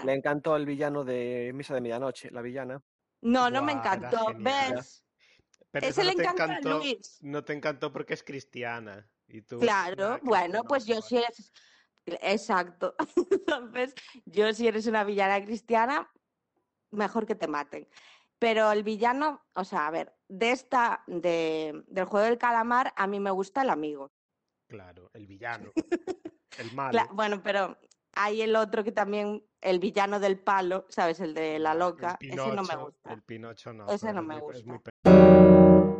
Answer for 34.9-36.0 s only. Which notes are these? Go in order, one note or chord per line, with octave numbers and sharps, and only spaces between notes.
F2 D#3 F#3 G3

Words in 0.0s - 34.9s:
Le encantó el villano de Misa de Medianoche, la villana. No, no me Buah, encantó. ¿Ves? Pero Ese le no te encanta a Luis. no te encantó porque es cristiana. Y tú, Claro, bueno, no, pues yo sí es. Exacto. Entonces, yo si eres una villana cristiana, mejor que te maten. Pero el villano, o sea, a ver, de esta, de, del juego del calamar, a mí me gusta el amigo. Claro, el villano. el malo. Bueno, pero hay el otro que también, el villano del palo, ¿sabes? El de la loca, el ese no me Pinocho, gusta. El Pinocho no. Ese no es me muy- Es muy gusta.